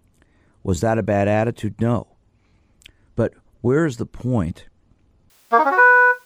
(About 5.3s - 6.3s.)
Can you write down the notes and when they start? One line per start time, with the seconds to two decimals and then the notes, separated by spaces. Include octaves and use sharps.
5.52 A#3
5.58 D#4
5.65 C#4
5.71 F#4
5.78 B4